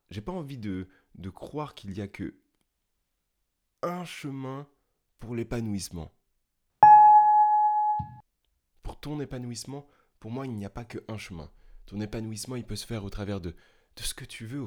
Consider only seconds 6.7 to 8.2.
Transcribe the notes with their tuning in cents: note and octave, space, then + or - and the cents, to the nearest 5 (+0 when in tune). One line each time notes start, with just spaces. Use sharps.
G#5 +30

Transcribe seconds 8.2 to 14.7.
Pour ton épanouissement, pour moi, il n'y a pas qu'un chemin. Ton épanouissement, il peut se faire au travers de, de ce que tu veux au